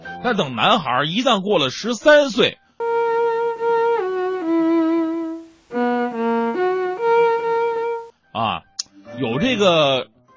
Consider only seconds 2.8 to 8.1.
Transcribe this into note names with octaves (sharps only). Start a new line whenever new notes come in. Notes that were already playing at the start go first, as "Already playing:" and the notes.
Already playing: A#4
A#4
F#4
E4
B3
A#3
F#4
A#4
A#4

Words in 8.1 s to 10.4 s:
啊，有这个